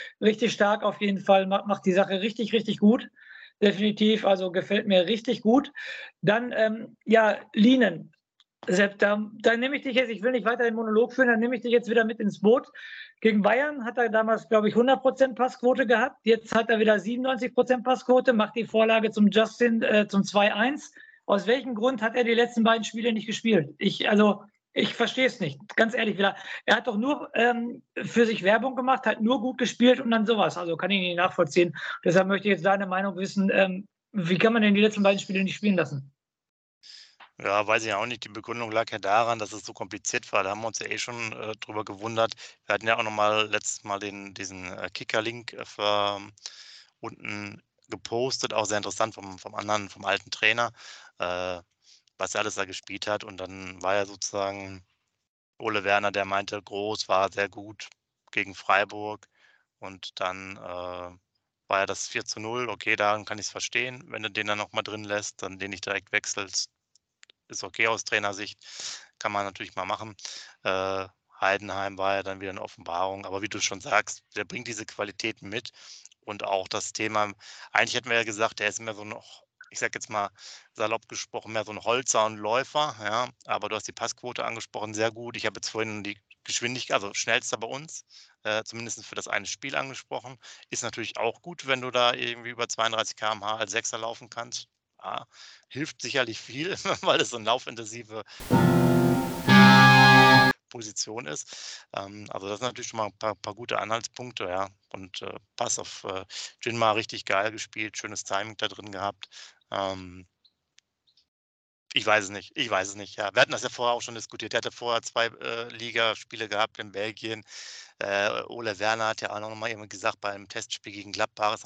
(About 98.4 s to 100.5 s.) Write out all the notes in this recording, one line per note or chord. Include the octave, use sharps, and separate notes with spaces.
E2 C3 F3
C3 G3 G#5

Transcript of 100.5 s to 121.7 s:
Position ist. Ähm, also das sind natürlich schon mal ein paar, paar gute Anhaltspunkte, ja. Und äh, Pass auf äh, Jinma richtig geil gespielt, schönes Timing da drin gehabt. Ähm, ich weiß es nicht. Ich weiß es nicht. Ja, wir hatten das ja vorher auch schon diskutiert. Er hatte vorher zwei äh, Ligaspiele gehabt in Belgien. Äh, Ole Werner hat ja auch noch mal jemand gesagt, beim Testspiel gegen Gladbach ist